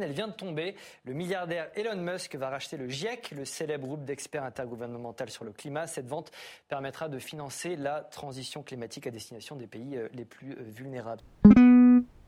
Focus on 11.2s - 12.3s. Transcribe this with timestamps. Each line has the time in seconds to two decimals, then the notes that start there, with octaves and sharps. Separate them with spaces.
11.45 G#3
11.50 C4
11.56 B3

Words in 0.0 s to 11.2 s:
Elle vient de tomber. Le milliardaire Elon Musk va racheter le GIEC, le célèbre groupe d'experts intergouvernemental sur le climat. Cette vente permettra de financer la transition climatique à destination des pays les plus vulnérables.